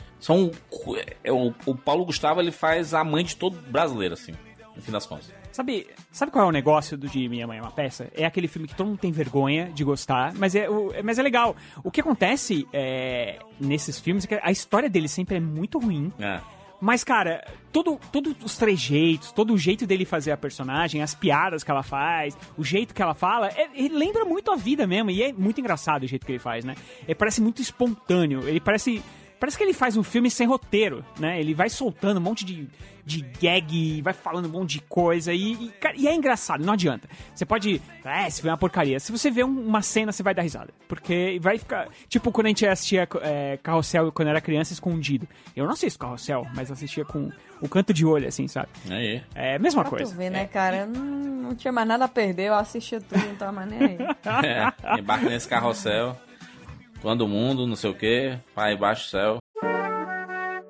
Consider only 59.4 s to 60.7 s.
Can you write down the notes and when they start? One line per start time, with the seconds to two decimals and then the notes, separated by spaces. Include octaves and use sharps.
59.56 A4
59.62 F#3 A3 D4 A#4
59.70 F#4
59.77 G4
59.83 A4
59.97 D#4
60.06 F#4
60.27 F#4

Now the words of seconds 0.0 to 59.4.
São. É, o, o Paulo Gustavo ele faz a mãe de todo brasileiro, assim, no fim das contas. Sabe, sabe qual é o negócio do de Minha Mãe é uma Peça? É aquele filme que todo mundo tem vergonha de gostar, mas é, o- mas é legal. O que acontece é, nesses filmes é que a história dele sempre é muito ruim. É. Mas, cara, todo, todos os trejeitos, todo o jeito dele fazer a personagem, as piadas que ela faz, o jeito que ela fala, é- ele lembra muito a vida mesmo. E é muito engraçado o jeito que ele faz, né? Ele parece muito espontâneo. Ele parece. Parece que ele faz um filme sem roteiro, né? Ele vai soltando um monte de, de gag, vai falando um monte de coisa e, e, cara, e é engraçado, não adianta. Você pode. É, se vê uma porcaria. Se você vê um- uma cena, você vai dar risada. Porque vai ficar. Tipo, quando a gente assistia é, Carrossel quando era criança, escondido. Eu não assisto Carrossel, mas assistia com o canto de olho, assim, sabe? Aí. É a mesma Pra coisa. tu ver, né, cara? Não, não tinha mais nada a perder, eu assistia tudo, não tava mais nem aí. É, embarca nesse carrossel. Quando o mundo, não sei o que, vai embaixo do céu.